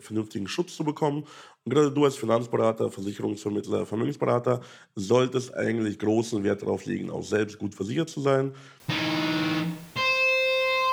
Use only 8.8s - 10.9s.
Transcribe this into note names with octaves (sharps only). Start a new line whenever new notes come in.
E3 D#4
C5